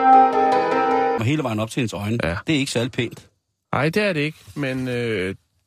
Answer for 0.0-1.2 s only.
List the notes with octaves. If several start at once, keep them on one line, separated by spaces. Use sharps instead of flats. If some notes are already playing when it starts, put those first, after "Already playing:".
Already playing: C4 A#4
D#4 G#4
G#3 A4
E3 B4
C4 A#4
D#4 A4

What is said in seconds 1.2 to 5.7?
og hele vejen op til hendes øjne. Ja. Det er ikke særlig pænt. Nej, det er det ikke, men øh,